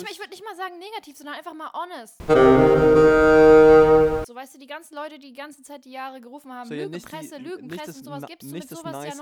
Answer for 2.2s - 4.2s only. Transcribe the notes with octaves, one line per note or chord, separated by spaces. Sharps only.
D#3
C3
D#3
D#3
D#3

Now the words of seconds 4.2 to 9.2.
So, weißt du, die ganzen Leute, die die ganze Zeit die Jahre gerufen haben, So, ja, nicht die- Lügenpresse das und sowas, gibst du nicht mit das sowas Nice ja